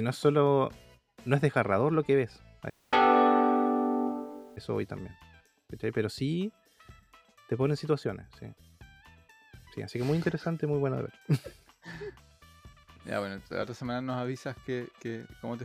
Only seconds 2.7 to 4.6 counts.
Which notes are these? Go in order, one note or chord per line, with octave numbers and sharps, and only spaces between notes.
B3 D4 G4 A4